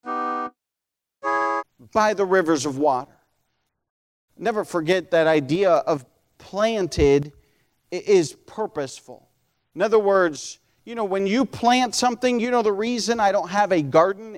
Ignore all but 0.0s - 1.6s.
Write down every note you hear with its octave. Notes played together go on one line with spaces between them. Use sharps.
B3 D#4 G4
E4 G#4 C#5